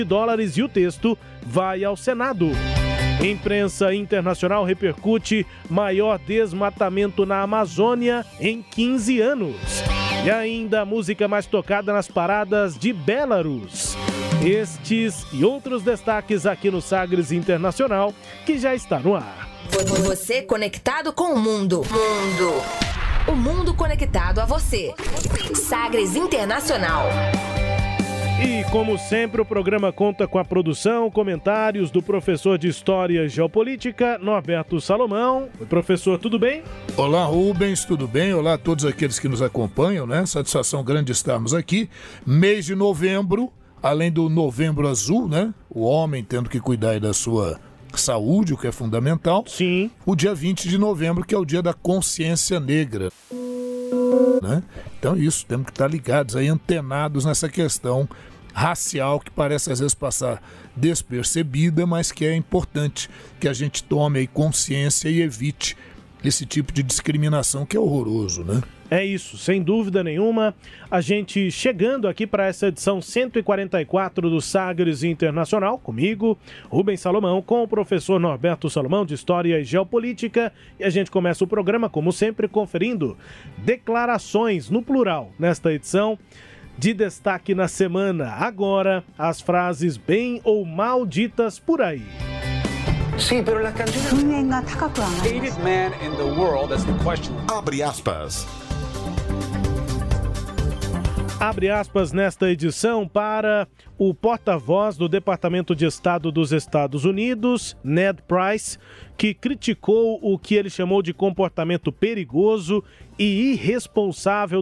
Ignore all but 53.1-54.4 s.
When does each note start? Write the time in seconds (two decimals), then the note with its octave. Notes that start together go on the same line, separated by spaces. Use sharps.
53.31 B3 B4
53.92 B3 B4
54.12 C4 C5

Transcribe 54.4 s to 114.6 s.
né? Então, isso, temos que estar ligados aí, antenados nessa questão racial que parece às vezes passar despercebida, mas que é importante que a gente tome consciência e evite esse tipo de discriminação que é horroroso, né? É isso, sem dúvida nenhuma. A gente chegando aqui para essa edição 144 do Sagres Internacional, comigo, Rubens Salomão, com o professor Norberto Salomão de História e Geopolítica. E a gente começa o programa, como sempre, conferindo declarações no plural nesta edição de destaque na semana. Agora, as frases bem ou mal ditas por aí. Sí, pero las canciones... Hated man in the world, that's the question. Abre aspas. Abre aspas nesta edição para o porta-voz do Departamento de Estado dos Estados Unidos, Ned Price, que criticou o que ele chamou de comportamento perigoso e irresponsável